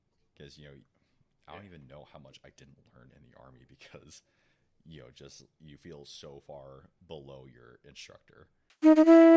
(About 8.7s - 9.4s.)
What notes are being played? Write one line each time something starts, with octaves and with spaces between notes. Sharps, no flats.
D#4
D#4
E4